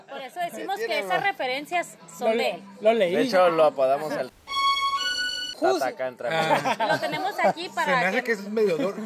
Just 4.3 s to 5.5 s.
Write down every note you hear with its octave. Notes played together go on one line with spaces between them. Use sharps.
C#6
F#6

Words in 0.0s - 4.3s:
Por eso decimos que esas referencias son Lo, de le- él. lo leí. De hecho, lo apodamos el.